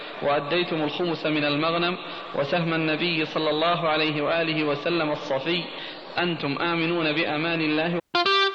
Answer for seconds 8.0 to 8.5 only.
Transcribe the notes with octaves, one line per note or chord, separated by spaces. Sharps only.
F4
G4